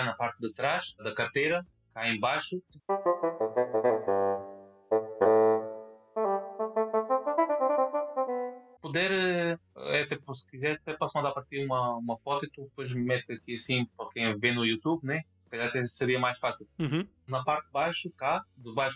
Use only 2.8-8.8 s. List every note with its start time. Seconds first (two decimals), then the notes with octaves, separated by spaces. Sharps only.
2.89 G3
3.06 F3
3.23 E3
3.40 A2
3.56 B2
3.73 A2
3.84 B2
3.91 A2
4.07 G2
4.91 A2
5.21 G2
5.25 A2
6.16 A3
6.25 G3
6.59 A3
6.76 A3
6.93 A3
7.10 C4
7.26 D4
7.38 E4
7.49 D4
7.60 C4
7.69 D4
7.78 C4
7.94 D4
8.16 C4
8.28 B3